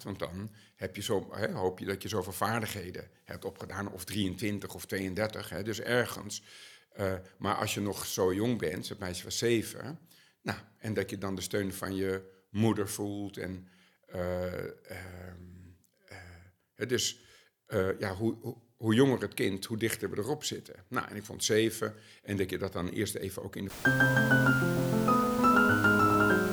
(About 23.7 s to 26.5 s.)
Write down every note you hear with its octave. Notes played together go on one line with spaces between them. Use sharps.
C3 G6
C3 G6
A3 G6
C3 F#6
C3 F6
F3
C3
A3
B3 D#6
B3
B3
E6
G#3 F6
G#2 F#6
G#3 F6
G#2 E6
E6
G#3
F6
F#3 G6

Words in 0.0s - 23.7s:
Want dan heb je zo, hè, hoop je dat je zoveel vaardigheden hebt opgedaan, of 23 of 32, hè, dus ergens. Eh, maar als je nog zo jong bent, het meisje was 7, nou, en dat je dan de steun van je moeder voelt en. dus ja, hoe, hoe, jonger het kind, hoe dichter we erop zitten. Nou, en ik vond zeven, en dat je dat dan eerst even ook in de